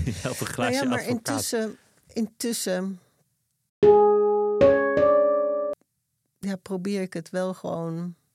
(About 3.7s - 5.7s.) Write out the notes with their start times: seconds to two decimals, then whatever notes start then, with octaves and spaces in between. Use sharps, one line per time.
3.83 G#4
4.61 C#5
4.97 D5